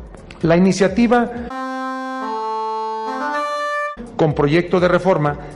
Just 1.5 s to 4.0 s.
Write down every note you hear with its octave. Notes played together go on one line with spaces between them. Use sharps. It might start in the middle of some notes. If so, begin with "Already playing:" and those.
Already playing: C4
A3
C4
D4
D5